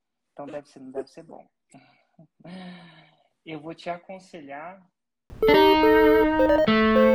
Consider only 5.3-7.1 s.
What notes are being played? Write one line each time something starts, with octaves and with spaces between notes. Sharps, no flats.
A4
D4
D#4 G4
A4
C5
D5
D#5
A3
C5